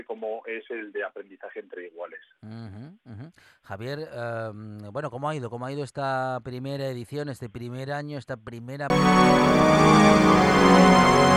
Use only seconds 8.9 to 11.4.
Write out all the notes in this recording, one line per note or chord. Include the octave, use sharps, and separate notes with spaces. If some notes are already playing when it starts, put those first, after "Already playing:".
Already playing: D3 F#3 B3 C#6
D#2 D#3 G#3 D6
C#6
F2 C#3 F#3 B3 C6
F#2 C#3 F#3 C6